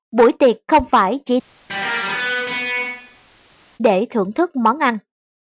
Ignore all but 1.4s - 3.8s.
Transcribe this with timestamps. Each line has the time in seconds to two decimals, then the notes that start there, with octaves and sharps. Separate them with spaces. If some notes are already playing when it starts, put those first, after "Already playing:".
1.71 G3
1.82 A#3
1.94 G3
2.09 B3
2.47 B3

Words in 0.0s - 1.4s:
buổi tiệc không phải chỉ